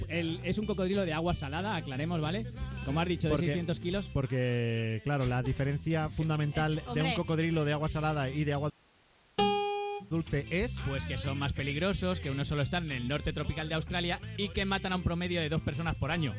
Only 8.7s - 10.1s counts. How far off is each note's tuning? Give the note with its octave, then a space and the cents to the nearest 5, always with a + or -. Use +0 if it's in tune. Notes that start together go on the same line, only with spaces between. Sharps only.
G#4 -30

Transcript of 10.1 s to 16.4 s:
dulce es... Pues que son más peligrosos, que uno solo está en el norte tropical de Australia y que matan a un promedio de dos personas por año.